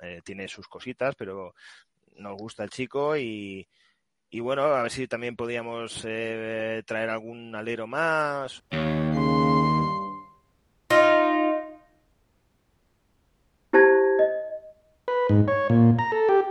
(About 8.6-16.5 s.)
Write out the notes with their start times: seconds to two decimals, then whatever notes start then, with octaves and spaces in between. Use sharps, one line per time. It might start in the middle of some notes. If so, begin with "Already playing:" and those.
8.73 D#2 C#5
9.14 C#3 C6
9.76 G2
10.90 D#4 F4
13.73 E4 G4 C5 A5 G#6 A#6
14.19 D#5
15.08 B4
15.29 G#2
15.48 C#5
15.70 A#2
15.99 A#5
16.12 A4
16.29 G4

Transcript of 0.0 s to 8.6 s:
eh, tiene sus cositas, pero nos gusta el chico y, bueno, a ver si también podíamos eh, traer algún alero más